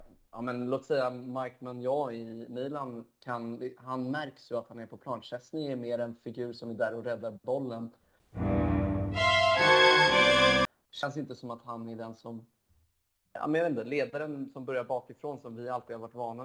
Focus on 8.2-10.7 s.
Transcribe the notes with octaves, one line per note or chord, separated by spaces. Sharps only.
A#1 E2 G2
E5 F5 C6
D#3 F#4 C5 A5 G#6 C#7
C2 B3 C5 D5 D6 G#6